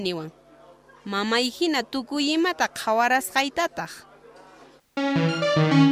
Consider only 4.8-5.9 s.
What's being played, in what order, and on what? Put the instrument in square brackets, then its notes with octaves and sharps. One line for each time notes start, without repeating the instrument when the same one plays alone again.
[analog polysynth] C#4
E3
F6
D5
D#3
C#4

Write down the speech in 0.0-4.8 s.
niwan. Mamay hina tukuy imata qhawarasqaytataq.